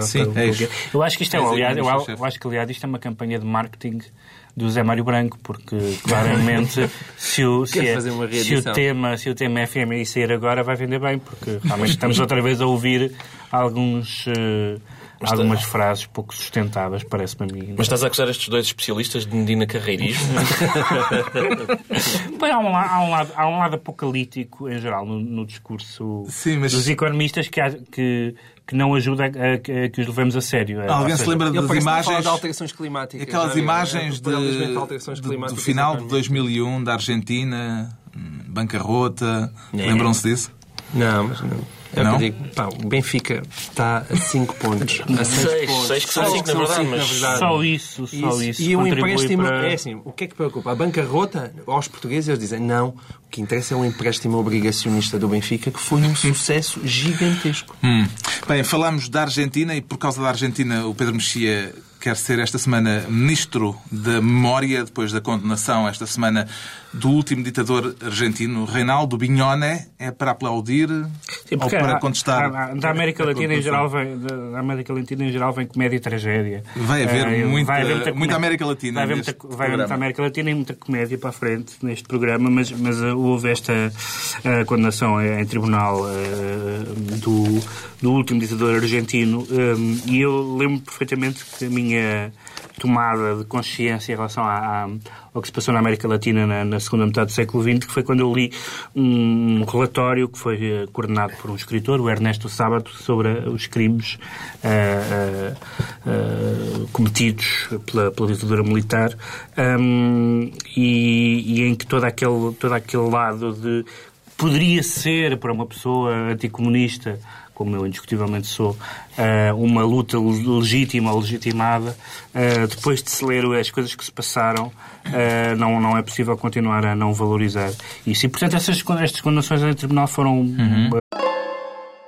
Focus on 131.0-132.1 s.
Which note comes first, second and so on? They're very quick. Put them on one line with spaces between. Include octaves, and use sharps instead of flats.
E5 G#5 C#5 C5 A5